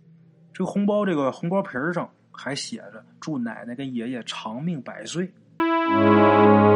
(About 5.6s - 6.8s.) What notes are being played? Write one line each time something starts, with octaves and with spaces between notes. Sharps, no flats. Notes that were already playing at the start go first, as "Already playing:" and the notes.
Already playing: E4
G#2 G#3 C#4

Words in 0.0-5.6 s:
这红包，这个红包皮上还写着“祝奶奶跟爷爷长命百岁”